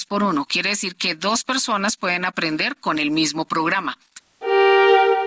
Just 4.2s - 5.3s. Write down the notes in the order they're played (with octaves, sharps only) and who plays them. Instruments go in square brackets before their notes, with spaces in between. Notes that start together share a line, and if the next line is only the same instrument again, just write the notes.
[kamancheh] G4 A#4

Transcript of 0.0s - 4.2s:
por 1. Quiere decir que dos personas pueden aprender con el mismo programa.